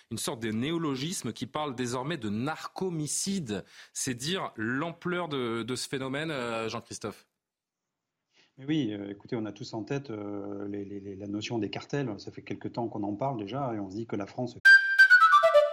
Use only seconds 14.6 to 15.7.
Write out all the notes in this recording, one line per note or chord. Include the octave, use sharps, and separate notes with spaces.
G6
G6
F#6
E6
D6
E5
D5